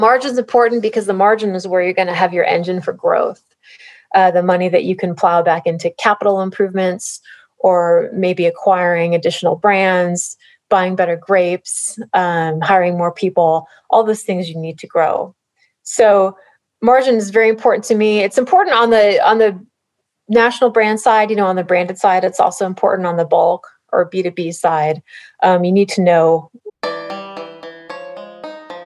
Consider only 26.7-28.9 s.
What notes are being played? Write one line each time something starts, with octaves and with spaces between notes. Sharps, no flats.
E3 D5
G3
E3
E3
F3 C#5
G#3
D#4
F3